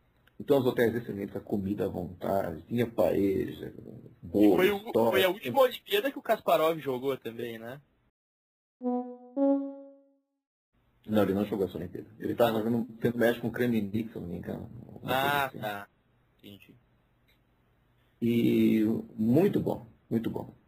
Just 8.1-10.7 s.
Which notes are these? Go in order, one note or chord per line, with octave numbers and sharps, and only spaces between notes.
B3
C#4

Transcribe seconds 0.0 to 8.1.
Então os hotéis excelentes, a comida à vontade, tinha paeja, bolos, foi, o, foi a última Olimpíada que o Kasparov jogou também, né?